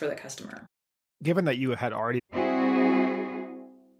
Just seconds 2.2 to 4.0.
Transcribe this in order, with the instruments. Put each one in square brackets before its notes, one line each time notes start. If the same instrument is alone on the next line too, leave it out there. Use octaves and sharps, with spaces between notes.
[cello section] G3 C4 E4 F#4 G#4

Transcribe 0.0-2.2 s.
for the customer given that you had already